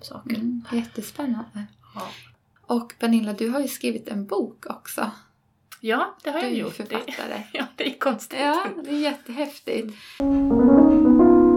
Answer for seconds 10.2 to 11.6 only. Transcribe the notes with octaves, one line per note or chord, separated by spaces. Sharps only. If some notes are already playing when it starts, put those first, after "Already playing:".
Already playing: C#4
A#3
B3
C#4
D#4
B3
F4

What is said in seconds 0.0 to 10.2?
saker. Mm, jättespännande. Ja. Och Pernilla, du har ju skrivit en bok också. ja, det har Du är jag gjort. Det, författare. ja, det är konstigt. Ja, det är jättehäftigt.